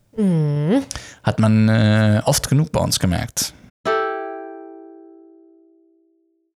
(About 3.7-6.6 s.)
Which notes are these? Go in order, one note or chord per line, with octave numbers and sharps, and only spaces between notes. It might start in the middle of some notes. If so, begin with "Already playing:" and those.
E4 G4 A4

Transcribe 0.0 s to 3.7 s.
Mhm. Hat man äh, oft genug bei uns gemerkt.